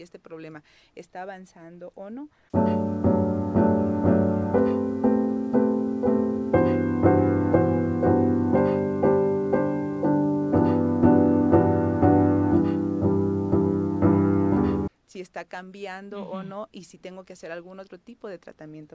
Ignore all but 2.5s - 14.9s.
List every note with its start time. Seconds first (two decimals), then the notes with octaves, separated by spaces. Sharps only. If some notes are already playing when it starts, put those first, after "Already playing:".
2.54 G2 F#3 A3 D4
3.04 G2 F#3 A3 D4
3.54 G2 F#3 A3 D4
4.04 G2 F#3 A3 D4
4.54 A3 C4 G4 B4
5.03 A3 C4 G4 B4
5.53 A3 C4 G4 B4
6.03 A3 C4 G4 B4
6.53 G2 E3 B3 F#4 C5
7.03 G2 E3 B3 F#4 C5
7.53 G2 E3 B3 F#4 C5
8.03 G2 E3 B3 F#4 C5
8.53 D3 G3 D4 G4 C5
9.03 D3 G3 D4 G4 C5
9.53 D3 G3 D4 G4 C5
10.03 D3 G3 D4 G4 C5
10.52 G2 E3 B3 D4 F#4
11.02 G2 E3 B3 D4 F#4
11.52 G2 E3 B3 D4 F#4
12.02 G2 E3 B3 D4 F#4
12.52 G2 E3 G3
13.01 G2 E3 G3
13.52 G2 E3 G3
14.02 G2 E3 G3
14.52 E2 D3 G3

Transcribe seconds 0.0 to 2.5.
este problema está avanzando o no